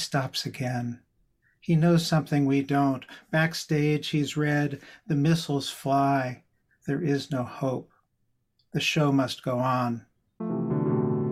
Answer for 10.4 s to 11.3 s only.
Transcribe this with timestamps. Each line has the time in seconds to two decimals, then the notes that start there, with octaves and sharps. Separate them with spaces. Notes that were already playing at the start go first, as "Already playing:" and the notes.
Already playing: F3 A3
10.49 C3 E3
10.70 B2 D3
10.86 B2
10.90 A2 C3